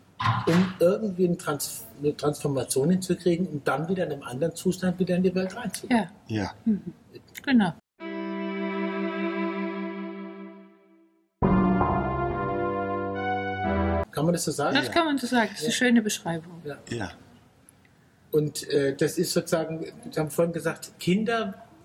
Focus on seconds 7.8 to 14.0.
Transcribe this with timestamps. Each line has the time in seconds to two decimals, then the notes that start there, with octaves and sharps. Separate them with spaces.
8.00 G3 E4
11.42 D#1 F#3 D4 F4
11.84 C2
12.30 G2
13.14 F#5
13.63 E2 G3 E4